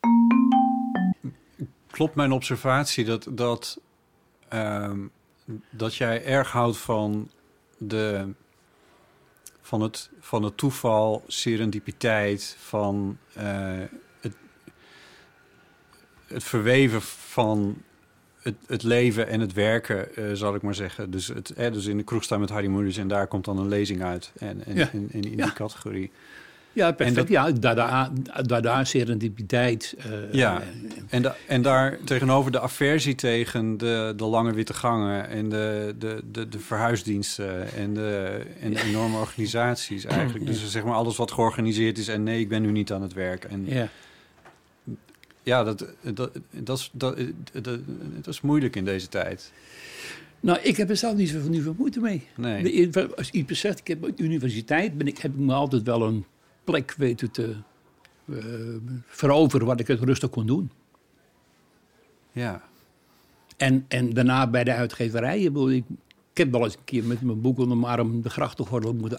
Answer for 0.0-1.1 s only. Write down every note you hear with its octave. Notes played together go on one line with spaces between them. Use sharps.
A#3
C4
G5
F#3